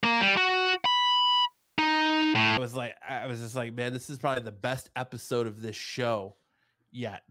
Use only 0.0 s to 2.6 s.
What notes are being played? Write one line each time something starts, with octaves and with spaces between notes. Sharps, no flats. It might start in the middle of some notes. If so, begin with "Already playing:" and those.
A#3 A#4
G3
F#4
B5
D#4
A2